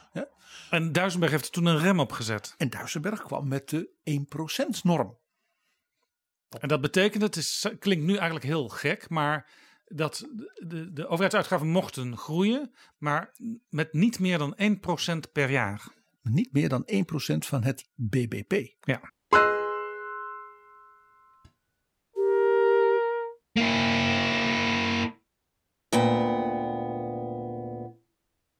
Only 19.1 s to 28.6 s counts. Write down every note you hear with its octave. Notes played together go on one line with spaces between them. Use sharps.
G#4 B4 D#5 C6 E6 F#6
G4 A#4
A#3 E4
D2 A#2 B3 G5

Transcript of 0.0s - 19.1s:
Ja. En Duisenberg heeft er toen een rem op gezet. En Duisenberg kwam met de 1%-norm. En dat betekent, het is, klinkt nu eigenlijk heel gek, maar dat de, de, overheidsuitgaven mochten groeien, maar met niet meer dan 1% per jaar. Niet meer dan 1% van het BBP ja.